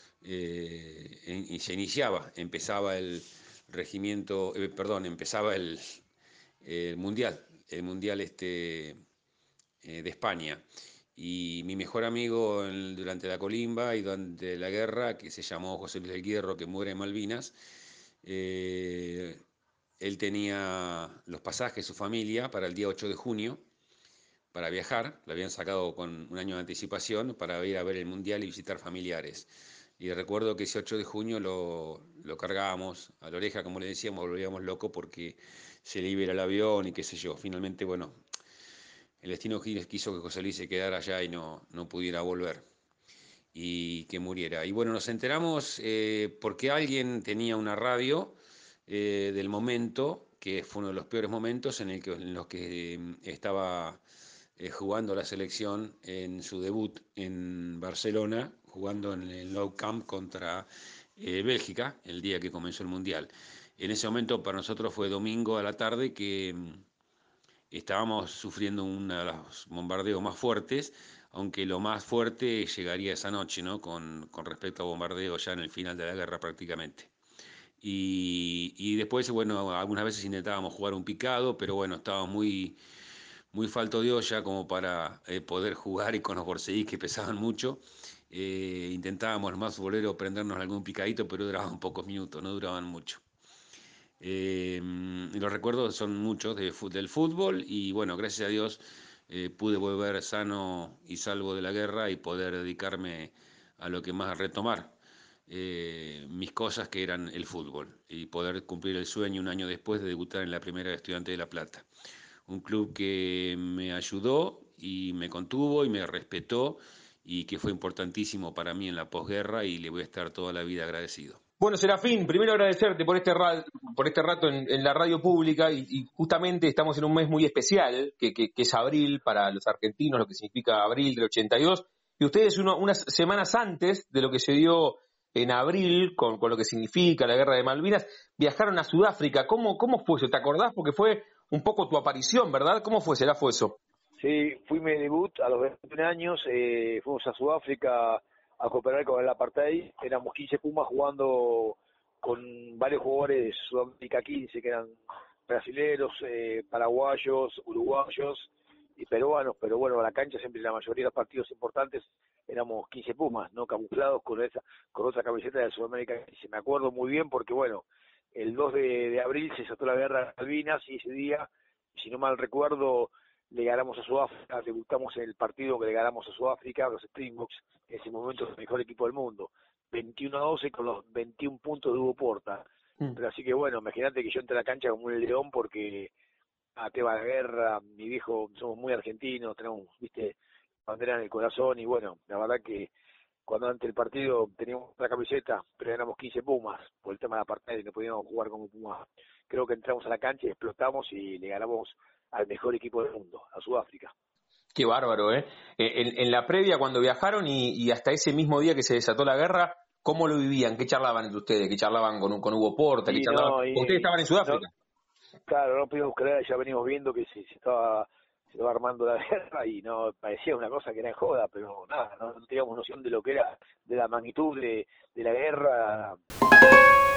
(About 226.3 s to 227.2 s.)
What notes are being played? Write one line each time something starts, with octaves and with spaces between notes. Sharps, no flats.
C6
G#5
C5
C#5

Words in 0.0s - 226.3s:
eh, y se iniciaba, empezaba el regimiento, eh, perdón, empezaba el, mundial, el mundial este, de España. Y mi mejor amigo durante la colimba y durante la guerra, que se llamó José Luis del Hierro, que muere en Malvinas, él tenía los pasajes, su familia, para el día 8 de junio, para viajar, lo habían sacado con un año de anticipación para ir a ver el Mundial y visitar familiares. Y recuerdo que ese 8 de junio lo, cargábamos a la oreja, como le decíamos, volvíamos loco porque se le iba el avión y qué sé yo. Finalmente, bueno, el destino quiso que José Luis se quedara allá y no, no pudiera volver y que muriera. Y bueno, nos enteramos eh, porque alguien tenía una radio eh, del momento, que fue uno de los peores momentos en, el que, en los que eh, estaba eh, jugando la selección en su debut en Barcelona, jugando en el Nou Camp contra eh, Bélgica, el día que comenzó el Mundial. En ese momento para nosotros fue domingo a la tarde que mm, estábamos sufriendo uno de los bombardeos más fuertes, aunque lo más fuerte llegaría esa noche, ¿no? con, con respecto a bombardeos ya en el final de la guerra prácticamente. Y, y, después, bueno, algunas veces intentábamos jugar un picado, pero bueno, estábamos muy muy falto de olla como para eh, poder jugar y con los borseguís que pesaban mucho. Eh, intentábamos más bolero prendernos algún picadito, pero duraban pocos minutos, no duraban mucho. Eh, los recuerdos son muchos de, del fútbol y bueno, gracias a Dios pude volver sano y salvo de la guerra y poder dedicarme a lo que más retomar. mis cosas que eran el fútbol y poder cumplir el sueño un año después de debutar en la primera de Estudiante de La Plata un club que me ayudó y me contuvo y me respetó y que fue importantísimo para mí en la posguerra y le voy a estar toda la vida agradecido. Bueno, Serafín, primero agradecerte por este, por este rato en, la radio pública y, justamente estamos en un mes muy especial, que, es abril para los argentinos, lo que significa abril del 82, y ustedes unas semanas antes de lo que se dio en abril, con, con, lo que significa la guerra de Malvinas, viajaron a Sudáfrica. ¿Cómo, cómo fue eso? ¿Te acordás? Porque fue un poco tu aparición, ¿verdad? ¿Cómo fue? ¿Será fue eso? Sí, fui mi debut a los 21 años, eh, fuimos a Sudáfrica a cooperar con el apartheid, éramos 15 Pumas jugando con varios jugadores de Sudamérica 15, que eran brasileros, eh, paraguayos, uruguayos y peruanos, pero bueno, a la cancha siempre la mayoría de los partidos importantes éramos 15 Pumas, ¿no? Camuflados con esa con otra camiseta de Sudamérica 15. Me acuerdo muy bien porque, bueno, el 2 de, abril se saltó la guerra de Malvinas y ese día, si no mal recuerdo, le ganamos a Sudáfrica, debutamos en el partido que le ganamos a Sudáfrica, los Springboks, en ese momento el mejor equipo del mundo. 21 a 12 con los 21 puntos de Hugo Porta. Mm. Pero así que bueno, imagínate que yo entré a la cancha como un león porque a tema de guerra, mi viejo, somos muy argentinos, tenemos, viste, bandera en el corazón y bueno, la verdad que cuando ante el partido teníamos la camiseta, pero éramos 15 Pumas por el tema de la partida y no podíamos jugar como Pumas. Creo que entramos a la cancha y explotamos y le ganamos al mejor equipo del mundo, a Sudáfrica. Qué bárbaro, ¿eh? eh en, la previa, cuando viajaron y, hasta ese mismo día que se desató la guerra, ¿cómo lo vivían? ¿Qué charlaban entre ustedes? ¿Qué charlaban con, con Hugo Porta? ¿Ustedes estaban en Sudáfrica? claro, no pudimos creer, ya venimos viendo que se, estaba se estaba armando la guerra y no parecía una cosa que era en joda, pero nada, no, teníamos noción de lo que era, de la magnitud de, de la guerra,